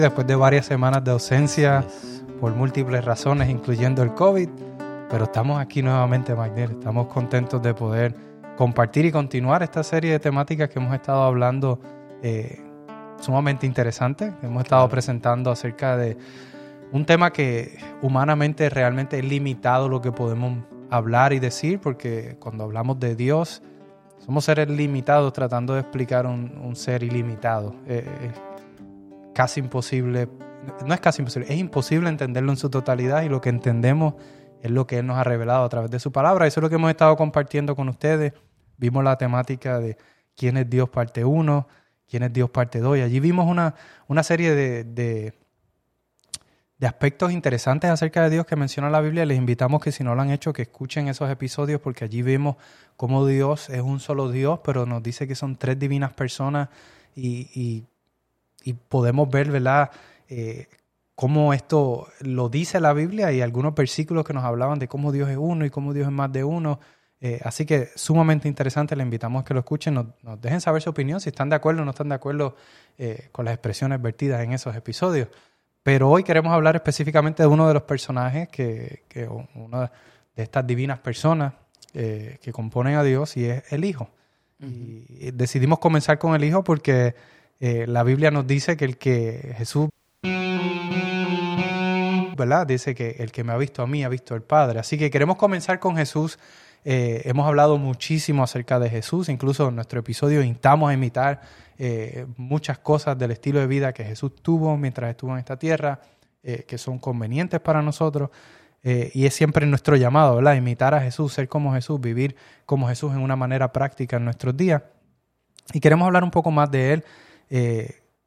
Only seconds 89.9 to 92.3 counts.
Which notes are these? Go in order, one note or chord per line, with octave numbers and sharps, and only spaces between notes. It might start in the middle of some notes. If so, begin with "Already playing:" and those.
F#3
F3
F#3
F3
F#3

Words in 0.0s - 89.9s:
después de varias semanas de ausencia por múltiples razones, incluyendo el COVID. Pero estamos aquí nuevamente, Magdiel. Estamos contentos de poder compartir y continuar esta serie de temáticas que hemos estado hablando eh, sumamente interesante. Hemos estado presentando acerca de un tema que humanamente realmente es limitado lo que podemos hablar y decir, porque cuando hablamos de Dios, somos seres limitados tratando de explicar un, ser ilimitado. Eh, casi imposible, no es casi imposible, es imposible entenderlo en su totalidad y lo que entendemos es lo que Él nos ha revelado a través de su palabra. Eso es lo que hemos estado compartiendo con ustedes. Vimos la temática de quién es Dios parte 1, quién es Dios parte 2. Y allí vimos una, una serie de aspectos interesantes acerca de Dios que menciona la Biblia. Les invitamos que si no lo han hecho, que escuchen esos episodios porque allí vemos cómo Dios es un solo Dios, pero nos dice que son tres divinas personas y, podemos ver, ¿verdad? Eh, cómo esto lo dice la Biblia y algunos versículos que nos hablaban de cómo Dios es uno y cómo Dios es más de uno. Eh, así que sumamente interesante, les invitamos a que lo escuchen, nos, dejen saber su opinión, si están de acuerdo o no están de acuerdo eh, con las expresiones vertidas en esos episodios. Pero hoy queremos hablar específicamente de uno de los personajes que, que una de estas divinas personas eh, que componen a Dios y es el Hijo. Y decidimos comenzar con el Hijo porque eh, la Biblia nos dice que el que Jesús,